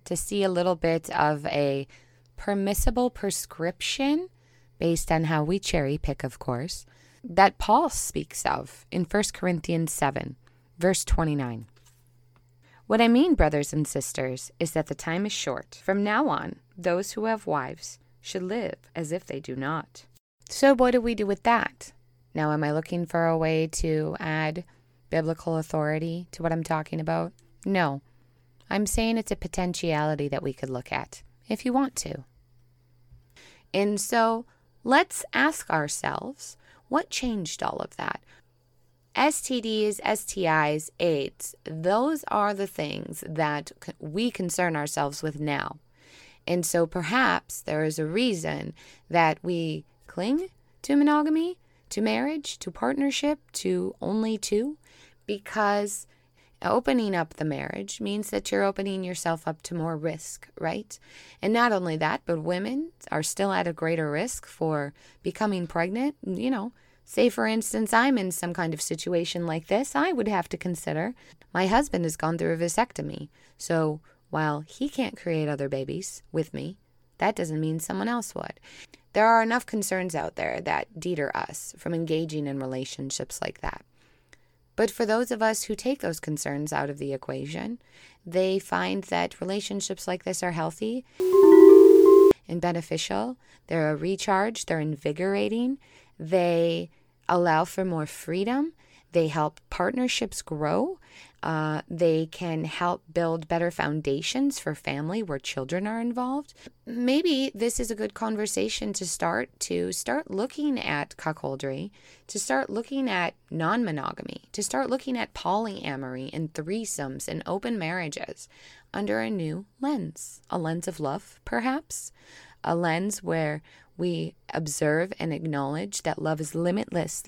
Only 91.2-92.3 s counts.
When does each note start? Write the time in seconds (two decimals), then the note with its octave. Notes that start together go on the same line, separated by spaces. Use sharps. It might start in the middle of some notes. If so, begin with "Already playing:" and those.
Already playing: F#4
91.33 G4
91.43 E4
91.52 F#4
91.60 G4
91.69 A4
92.06 G4